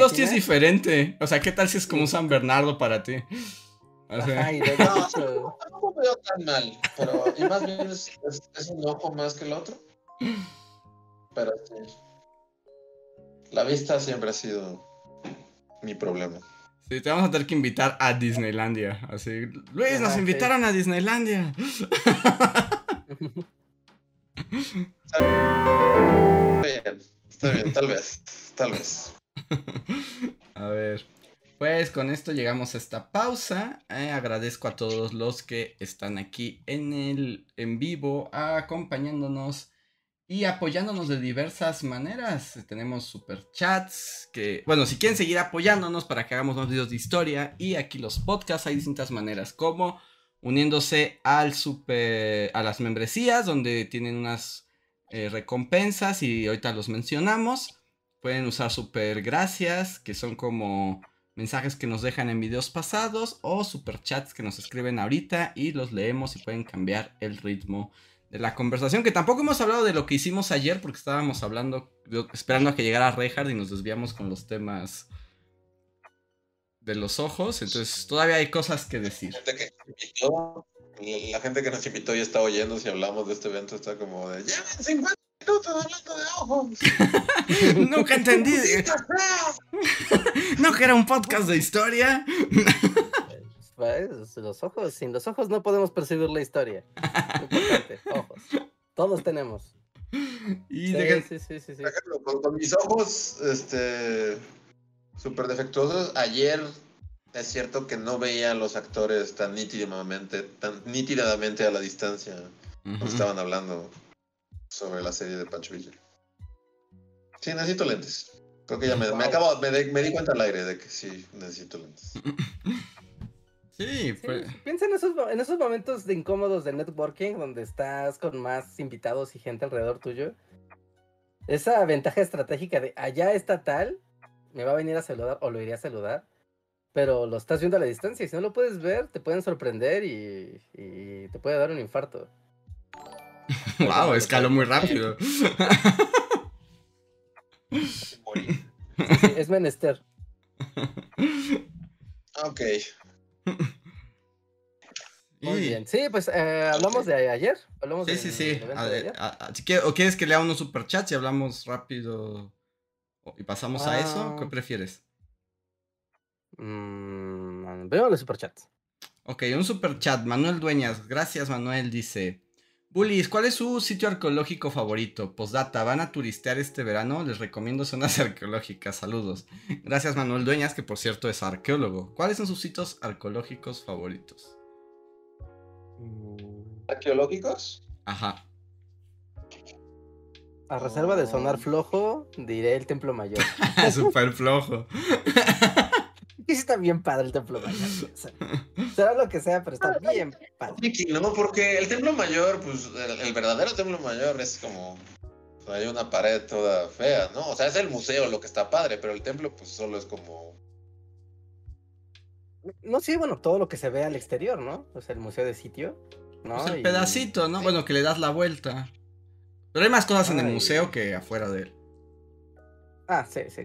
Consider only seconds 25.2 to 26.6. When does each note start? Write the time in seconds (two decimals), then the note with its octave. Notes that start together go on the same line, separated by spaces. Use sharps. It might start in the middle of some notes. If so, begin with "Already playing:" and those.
Already playing: E2 C3 G3 C5 D5
25.66 C5
25.80 B4
25.94 F2 E3 G3 A4
26.08 G4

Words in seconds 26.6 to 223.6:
bien, está bien, tal vez, tal vez. A ver, pues con esto llegamos a esta pausa. Eh, agradezco a todos los que están aquí en el en vivo, acompañándonos y apoyándonos de diversas maneras. Tenemos super chats que, bueno, si quieren seguir apoyándonos para que hagamos más videos de historia y aquí los podcasts hay distintas maneras como uniéndose al super a las membresías donde tienen unas eh, recompensas y ahorita los mencionamos. Pueden usar super gracias, que son como mensajes que nos dejan en videos pasados o super chats que nos escriben ahorita y los leemos y pueden cambiar el ritmo de la conversación. Que tampoco hemos hablado de lo que hicimos ayer porque estábamos hablando, esperando a que llegara Reinhardt y nos desviamos con los temas de los ojos. Entonces todavía hay cosas que decir. La gente que nos invitó, y está oyendo si hablamos de este evento está como de llevan 50 minutos hablando de ojos. Nunca entendí. No que era un podcast de historia. Pues, Los ojos, sin los ojos no podemos percibir la historia. Importante, ojos. Todos tenemos. Y Sí, sí, sí, sí, sí. Ejemplo, con, con mis ojos este súper defectuosos, ayer es cierto que no veía a los actores tan nítidamente, tan nítidamente a la distancia cuando Ujú. estaban hablando sobre la serie de Pancho Villa. Sí, necesito lentes. Creo que ya me, me acabo, me, di- me di cuenta al aire de que sí, necesito lentes. Sí, Sí, pues. Piensa en esos, en esos momentos de incómodos de networking donde estás con más invitados y gente alrededor tuyo. Esa ventaja estratégica de allá está tal, me va a venir a saludar o lo iré a saludar, pero lo estás viendo a la distancia y si no lo puedes ver, te pueden sorprender y, y te puede dar un infarto. Wow, escaló muy rápido. Morí. Sí, es menester. Ok. Muy Y- bien. Sí, pues eh, hablamos de ayer. Hablamos Sí, sí, sí. A ver, ayer. a- quieres- ¿O quieres que lea unos superchats y hablamos rápido? ¿Y pasamos a eso? ¿Qué Ah. prefieres? Mm, primero los superchats. Ok, un superchat. Manuel Dueñas. Gracias, Manuel. Dice: Bullies, ¿cuál es su sitio arqueológico favorito? Postdata, ¿van a turistear este verano? Les recomiendo zonas arqueológicas. Saludos. Gracias, Manuel Dueñas, que por cierto es arqueólogo. ¿Cuáles son sus sitios arqueológicos favoritos? Mm, ¿Arqueológicos? Ajá. A reserva de Oh. sonar flojo, diré el Templo Mayor. Súper flojo. Y sí está bien padre el Templo Mayor. o sea, Será lo que sea, pero está bien padre. No, porque el templo mayor, pues el, el verdadero templo mayor es como. o sea, hay una pared toda fea, ¿no? O sea, es el museo lo que está padre, pero el templo, pues solo es como. No, sí, bueno, todo lo que se ve al exterior, ¿no? O sea, el museo de sitio. ¿no? Pues el Y- pedacito, ¿no? Bueno, que le das la vuelta. Pero hay más cosas en el museo que afuera de él. Ah, sí, sí,